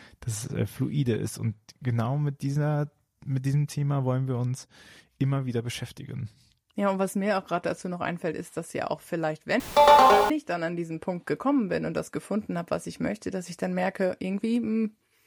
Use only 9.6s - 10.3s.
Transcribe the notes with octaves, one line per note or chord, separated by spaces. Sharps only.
D4
D4
C4
G#3